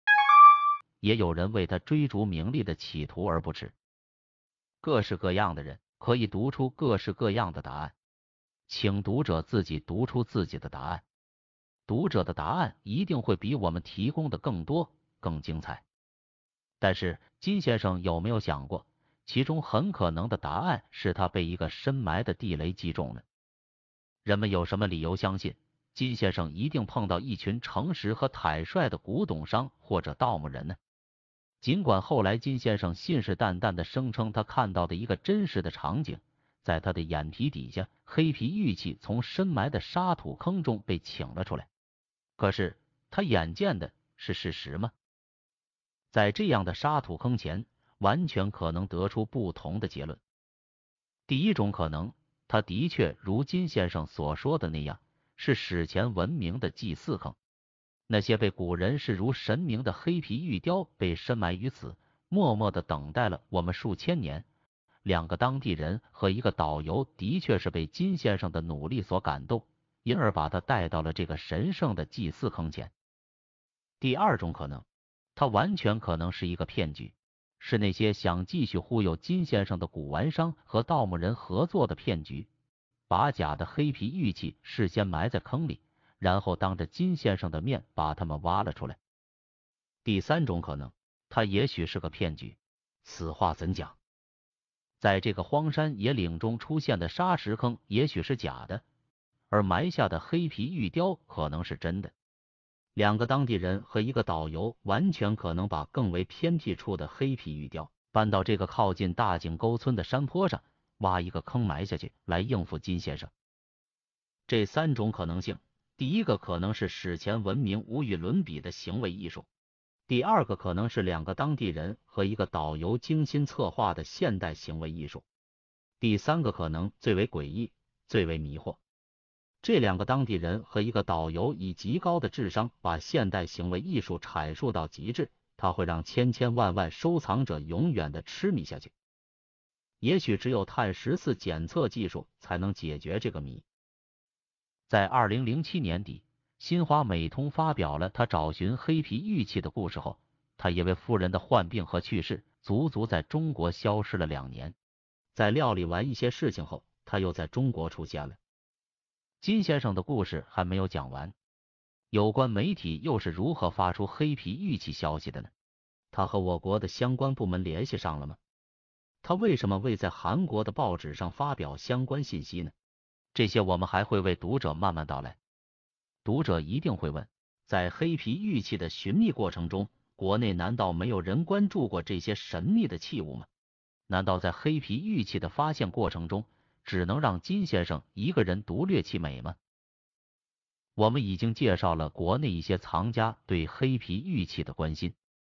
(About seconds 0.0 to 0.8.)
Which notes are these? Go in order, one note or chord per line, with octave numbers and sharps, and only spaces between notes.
G#5
C#6
D6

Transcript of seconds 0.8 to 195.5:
也有人为他追逐名利的企图而不耻。各式各样的人可以读出各式各样的答案，请读者自己读出自己的答案。读者的答案一定会比我们提供的更多、更精彩。但是金先生有没有想过？其中很可能的答案是他被一个深埋的地雷击中了。人们有什么理由相信金先生一定碰到一群诚实和坦率的古董商或者盗墓人呢？尽管后来金先生信誓旦旦的声称他看到的一个真实的场景，在他的眼皮底下，黑皮玉器从深埋的沙土坑中被请了出来，可是他眼见的是事实吗？在这样的沙土坑前。完全可能得出不同的结论。第一种可能，他的确如金先生所说的那样，是史前文明的祭祀坑。那些被古人视如神明的黑皮玉雕被深埋于此，默默的等待了我们数千年。两个当地人和一个导游的确是被金先生的努力所感动，因而把他带到了这个神圣的祭祀坑前。第二种可能，他完全可能是一个骗局。是那些想继续忽悠金先生的古玩商和盗墓人合作的骗局。把假的黑皮玉器事先埋在坑里，然后当着金先生的面把它们挖了出来。第三种可能，他也许是个骗局。此话怎讲？在这个荒山野岭中出现的沙石坑也许是假的，而埋下的黑皮玉雕可能是真的。两个当地人和一个导游完全可能把更为偏僻处的黑皮玉雕搬到这个靠近大井沟村的山坡上，挖一个坑埋下去，来应付金先生。这三种可能性，第一个可能是史前文明无与伦比的行为艺术。第二个可能是两个当地人和一个导游精心策划的现代行为艺术，第三个可能最为诡异、最为迷惑。这两个当地人和一个导游以极高的智商把现代行为艺术阐述到极致，它会让千千万万收藏者永远的痴迷下去。也许只有碳十四检测技术才能解决这个谜。在二零零七年底。新华美通发表了他找寻黑皮玉器的故事后，他因为夫人的患病和去世，足足在中国消失了两年。在料理完一些事情后，他又在中国出现了。金先生的故事还没有讲完，有关媒体又是如何发出黑皮玉器消息的呢？他和我国的相关部门联系上了吗？他为什么未在韩国的报纸上发表相关信息呢？这些我们还会为读者慢慢道来。读者一定会问，在黑皮玉器的寻觅过程中，国内难道没有人关注过这些神秘的器物吗？难道在黑皮玉器的发现过程中，只能让金先生一个人独掠其美吗？我们已经介绍了国内一些藏家对黑皮玉器的关心。